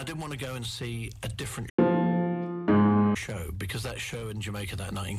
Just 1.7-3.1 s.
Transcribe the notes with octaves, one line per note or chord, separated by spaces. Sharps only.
F3
G#2 G#3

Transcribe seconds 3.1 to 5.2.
show because that show in Jamaica that night in